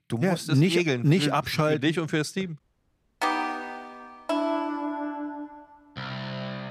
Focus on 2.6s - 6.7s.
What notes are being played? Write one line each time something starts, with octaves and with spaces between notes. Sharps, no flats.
B3 D#4 G4
D4 E4
C2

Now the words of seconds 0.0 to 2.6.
Du Ja, musst es nicht- regeln. nicht für, abschalten. Für dich und für das Team.